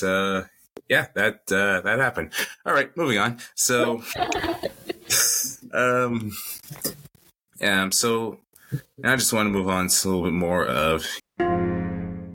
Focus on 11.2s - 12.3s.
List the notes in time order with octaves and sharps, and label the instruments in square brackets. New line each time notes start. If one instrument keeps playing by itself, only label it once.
[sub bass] D1 [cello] F2 G#2 [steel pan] F4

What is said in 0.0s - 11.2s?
uh, yeah, that uh, that happened. All right, moving on. So, um, yeah, so I just want to move on to a little bit more of